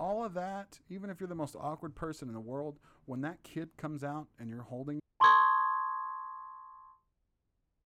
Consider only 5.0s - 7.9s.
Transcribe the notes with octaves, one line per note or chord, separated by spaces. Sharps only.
A5 C6 C#6 D#6 G#6